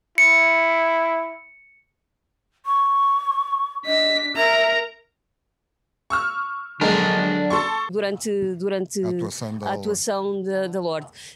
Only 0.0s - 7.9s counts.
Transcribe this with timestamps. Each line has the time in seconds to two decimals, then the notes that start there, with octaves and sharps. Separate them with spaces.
0.18 E4 C#7
2.66 C#6
3.86 D4 D#5 B6
4.36 A#4 E5 A#5
6.10 C#6 E6 F6
6.81 D3 F#3 G#3 D4 A#4
7.50 A4 C6 C#6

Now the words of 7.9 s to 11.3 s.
Durante, durante A atuação da a atuação da, da Lorde.